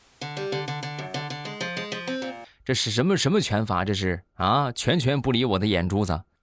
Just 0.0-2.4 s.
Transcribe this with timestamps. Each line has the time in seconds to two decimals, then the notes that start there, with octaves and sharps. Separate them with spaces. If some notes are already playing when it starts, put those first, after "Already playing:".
0.21 D3
0.37 G3
0.52 D3
0.68 D3
0.83 D3
0.99 F#2
1.14 D3
1.30 D3
1.45 G#3
1.61 F3
1.77 G#3
1.92 F3
2.07 C4
2.22 A#2